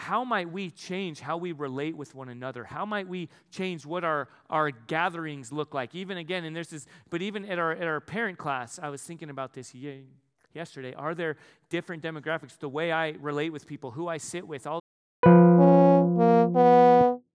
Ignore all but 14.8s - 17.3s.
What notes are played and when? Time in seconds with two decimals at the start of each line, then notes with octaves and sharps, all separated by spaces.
15.23 F3 B4
15.59 C#4
16.18 A#3
16.56 B3